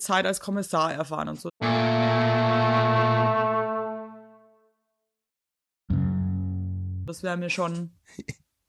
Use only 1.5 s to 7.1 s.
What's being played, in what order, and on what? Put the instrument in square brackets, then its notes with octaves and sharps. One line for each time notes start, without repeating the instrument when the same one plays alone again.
[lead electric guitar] A#2 [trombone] A3
[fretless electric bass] F#2 C#3